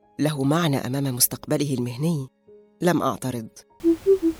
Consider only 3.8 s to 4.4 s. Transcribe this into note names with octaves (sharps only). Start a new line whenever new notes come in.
E4
G4
E4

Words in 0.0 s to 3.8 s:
له معنى أمام مستقبله المهني. لم أعترض.